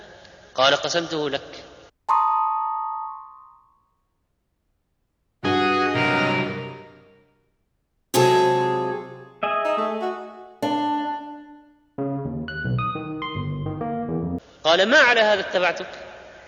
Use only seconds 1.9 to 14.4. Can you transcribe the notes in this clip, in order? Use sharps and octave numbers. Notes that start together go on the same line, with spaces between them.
A5 A#5 C6 C#6 D#6
G2 F#4 G#4 D#5
C3 F#3 A#4
C3 F#3 G#3 F4 G#4 A4
G#4 D#5 E5
D#4
A3
F#4
D4
C#3
D#2
F#6
B1
D#6
D#3
C6
G1
D#3
A#3
E2
F2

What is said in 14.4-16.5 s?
قال ما على هذا اتبعتك؟